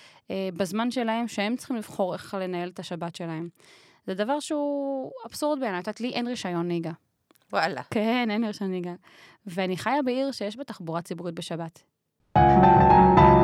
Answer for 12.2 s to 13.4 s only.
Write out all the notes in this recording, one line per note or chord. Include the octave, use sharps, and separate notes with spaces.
C#2 F#5 G#5
F#3
G5 A5
C#2 A5
G#5 A#5
F#3
C#2 A5 B5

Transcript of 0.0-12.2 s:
אה, בזמן שלהם, שהם צריכים לבחור איך לנהל את השבת שלהם. זה דבר שהוא אבסורד בעיניי, את יודעת, לי אין רישיון נהיגה. וואלה. כן, אין רישיון נהיגה. ואני חיה בעיר שיש בה תחבורה ציבורית בשבת.